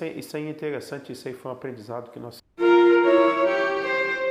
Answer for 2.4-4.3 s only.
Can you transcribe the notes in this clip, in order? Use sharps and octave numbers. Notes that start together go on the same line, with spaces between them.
F4 A#4
E4 C#5
G4
C5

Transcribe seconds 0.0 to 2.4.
é, isso é interessante, isso aí foi um aprendizado que nós